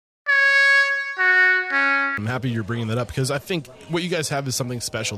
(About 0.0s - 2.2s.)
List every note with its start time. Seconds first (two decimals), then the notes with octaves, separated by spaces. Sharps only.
0.28 C#5
1.19 F#4
1.72 C#4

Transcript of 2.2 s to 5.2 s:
I'm happy you're bringing that up because I think what you guys have is something special.